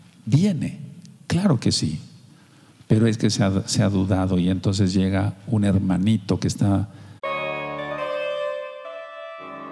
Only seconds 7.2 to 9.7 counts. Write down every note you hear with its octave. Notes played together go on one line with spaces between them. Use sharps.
D2 D3 F#3 C#5 D#5
D5
D#5
C5 D5
D5 E5
F#2 D#3 G#3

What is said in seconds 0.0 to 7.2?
Viene, claro que sí. Pero es que se ha, dudado y entonces llega un hermanito que está